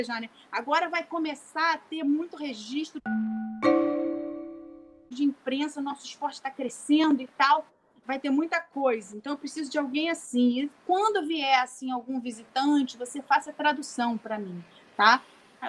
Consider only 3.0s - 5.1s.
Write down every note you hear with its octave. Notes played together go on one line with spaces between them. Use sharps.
A3
D4 E4 C5 D5 F#5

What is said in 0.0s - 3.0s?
já, né? Agora vai começar a ter muito registro